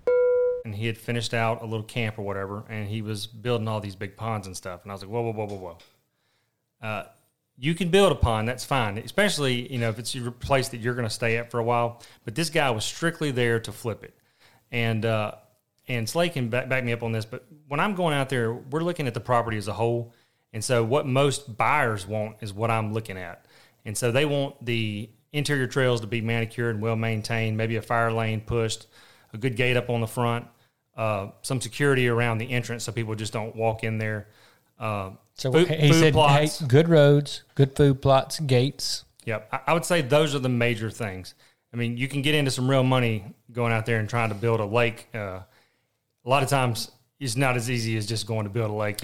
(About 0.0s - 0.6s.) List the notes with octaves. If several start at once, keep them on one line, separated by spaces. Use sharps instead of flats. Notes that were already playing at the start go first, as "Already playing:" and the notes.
B4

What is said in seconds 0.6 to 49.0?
And he had finished out a little camp or whatever, and he was building all these big ponds and stuff. And I was like, whoa, whoa, whoa, whoa, whoa. Uh, you can build a pond, that's fine, especially you know if it's your place that you're going to stay at for a while. But this guy was strictly there to flip it, and uh, and Slade can back, back me up on this, but when I'm going out there, we're looking at the property as a whole. And so what most buyers want is what I'm looking at. And so they want the interior trails to be manicured and well maintained, maybe a fire lane pushed, a good gate up on the front, uh, some security around the entrance so people just don't walk in there. Uh, So food- he food said, plots. hey, good roads, good food plots, gates. Yep. I, I would say those are the major things. I mean, you can get into some real money going out there and trying to build a lake. Uh, a lot of times, it's not as easy as just going to build a lake.